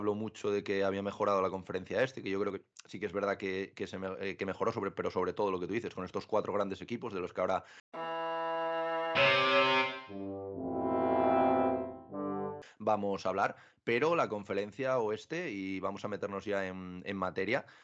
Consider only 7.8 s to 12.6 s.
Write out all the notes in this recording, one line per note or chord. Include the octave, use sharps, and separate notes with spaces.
E3
C3 C#5
G2
A1 F2 B2 C4 E4
G2 D3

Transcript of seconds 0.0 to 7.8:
habló mucho de que había mejorado la conferencia este, que yo creo que sí que es verdad que, que se eh, mejoró, sobre, pero sobre todo lo que tú dices, con estos cuatro grandes equipos de los que ahora